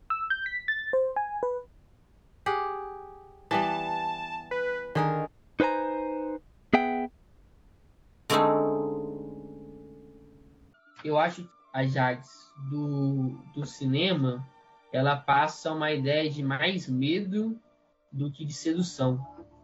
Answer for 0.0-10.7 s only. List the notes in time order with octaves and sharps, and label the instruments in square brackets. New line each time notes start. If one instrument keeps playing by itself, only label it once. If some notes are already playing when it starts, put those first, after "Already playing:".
[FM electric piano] E6
G6
B6
A6
C5
G#5
B4
[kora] G4 G#4 F#5
[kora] E3 G3 B3 [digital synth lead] A5
[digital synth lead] B4
[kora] D3 G#4 A#4 [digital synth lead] D#3
[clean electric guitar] D#4 B4 C5 G#5 A#5
B3 G#4 E5 F#5 G5
[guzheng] D3 G#3 A3 C4 C#4 D#4